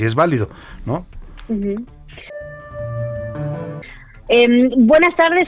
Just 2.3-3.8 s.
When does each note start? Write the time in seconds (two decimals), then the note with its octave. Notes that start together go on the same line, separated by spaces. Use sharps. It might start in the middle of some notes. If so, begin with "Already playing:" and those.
Already playing: D5
2.41 D3
2.59 C3
2.71 C3
2.78 A#2
2.97 A2
3.15 A2
3.35 D3
3.53 E3